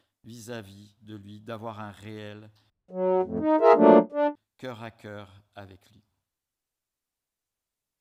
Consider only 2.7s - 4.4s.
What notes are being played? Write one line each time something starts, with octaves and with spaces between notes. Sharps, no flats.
F#3
F2 A2
D#4
F4 G#4 A#4 E5
F3 F#3 A3 A#3 D4
D4